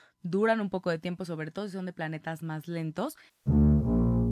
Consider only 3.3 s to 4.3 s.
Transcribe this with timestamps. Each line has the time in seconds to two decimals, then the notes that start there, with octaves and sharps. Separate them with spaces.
3.47 D2
3.84 A#1